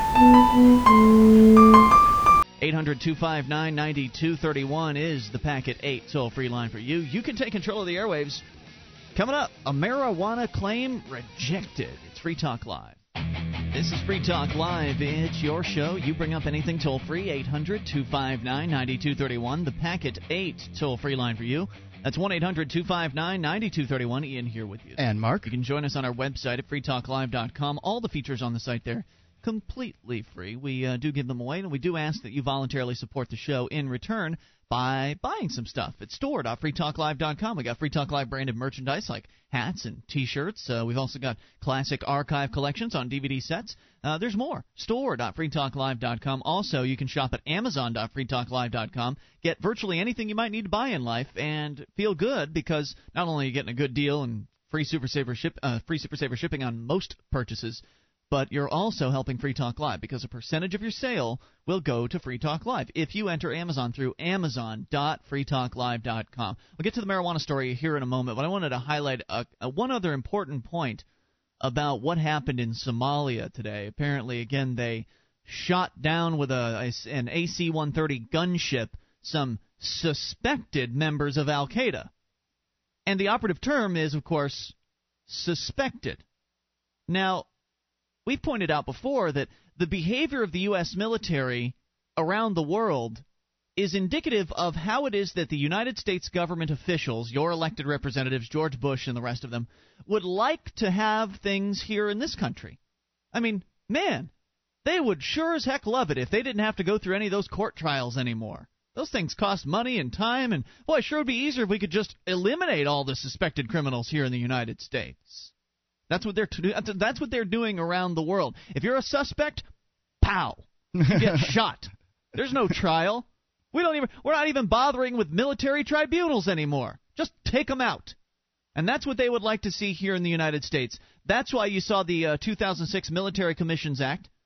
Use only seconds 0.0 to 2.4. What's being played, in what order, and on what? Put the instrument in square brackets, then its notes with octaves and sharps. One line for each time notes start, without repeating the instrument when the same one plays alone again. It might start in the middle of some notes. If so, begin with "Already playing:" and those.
Already playing: [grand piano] A5
[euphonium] B3 [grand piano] A5
[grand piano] B5
[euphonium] B3
[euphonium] A3 [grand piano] C6
[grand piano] D6
C6
D6
D6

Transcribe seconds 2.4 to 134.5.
800 259 9231 is the Packet 8 toll free line for you. You can take control of the airwaves. Coming up, a marijuana claim rejected. It's Free Talk Live. This is Free Talk Live. It's your show. You bring up anything toll free. 800 259 9231. The Packet 8 toll free line for you. That's 1 800 259 9231. Ian here with you. And Mark, You can join us on our website at freetalklive.com. All the features on the site there completely free. We uh, do give them away, and we do ask that you voluntarily support the show in return by buying some stuff at store.freetalklive.com. We got Free Talk Live branded merchandise like hats and T-shirts. Uh, we've also got classic archive collections on DVD sets. Uh, there's more. Store.freetalklive.com. Also, you can shop at Amazon.freetalklive.com. Get virtually anything you might need to buy in life and feel good because not only are you getting a good deal and free Super Saver ship, uh, free Super Saver shipping on most purchases, but you're also helping Free Talk Live because a percentage of your sale will go to Free Talk Live if you enter Amazon through amazon.freetalklive.com. We'll get to the marijuana story here in a moment, but I wanted to highlight a, a, one other important point about what happened in Somalia today. Apparently, again, they shot down with a, an AC-130 gunship some suspected members of Al Qaeda. And the operative term is, of course, suspected. Now, we've pointed out before that the behavior of the U.S. military around the world is indicative of how it is that the United States government officials, your elected representatives, George Bush and the rest of them, would like to have things here in this country. I mean, man, they would sure as heck love it if they didn't have to go through any of those court trials anymore. Those things cost money and time, and boy, sure would be easier if we could just eliminate all the suspected criminals here in the United States. That's what they're that's what they're doing around the world. If you're a suspect, pow, you get shot. There's no trial. We don't even we're not even bothering with military tribunals anymore. Just take them out. And that's what they would like to see here in the United States. That's why you saw the uh, 2006 Military Commissions Act